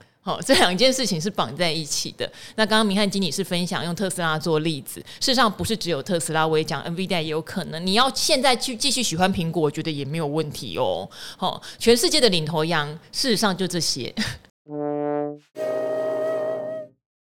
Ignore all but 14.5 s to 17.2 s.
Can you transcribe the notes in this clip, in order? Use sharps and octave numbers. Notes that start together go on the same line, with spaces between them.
D3
A#1 C3 D#5